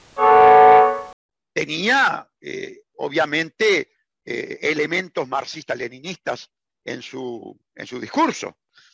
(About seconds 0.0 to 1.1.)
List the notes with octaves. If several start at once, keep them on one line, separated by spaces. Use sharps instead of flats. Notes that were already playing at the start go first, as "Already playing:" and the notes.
B3 A4 A#4 C#5 F#5 D6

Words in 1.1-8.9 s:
tenía eh, obviamente elementos marxistas-leninistas en su, en su discurso.